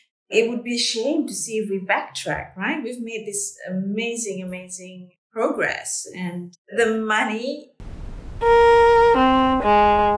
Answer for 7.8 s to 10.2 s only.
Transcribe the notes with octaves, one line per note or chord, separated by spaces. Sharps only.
A#4
C4
G#3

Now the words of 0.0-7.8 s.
it would be a shame to see if we backtrack, right? We've made this amazing, amazing progress and the money